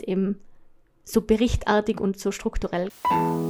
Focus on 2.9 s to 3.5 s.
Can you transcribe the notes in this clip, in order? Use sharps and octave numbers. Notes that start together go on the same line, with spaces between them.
B5
E3 G#3 B3 A5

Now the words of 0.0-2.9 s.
eben so berichtartig und so strukturell